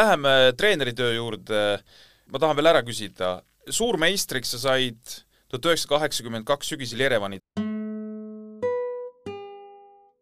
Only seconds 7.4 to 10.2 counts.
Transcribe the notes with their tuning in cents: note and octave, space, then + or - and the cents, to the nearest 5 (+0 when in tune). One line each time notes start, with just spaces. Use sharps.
A3 -40
B4 -10
G4 +45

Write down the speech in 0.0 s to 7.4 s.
läheme treeneritöö juurde, ma tahan veel ära küsida, suurmeistriks sa said tuhat üheksasada kaheksakümmend kaks sügisel Jerevani